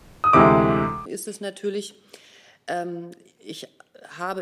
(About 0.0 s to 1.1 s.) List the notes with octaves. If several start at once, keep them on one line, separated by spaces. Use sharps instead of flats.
D#6
D2 C3 E3 G#3 D6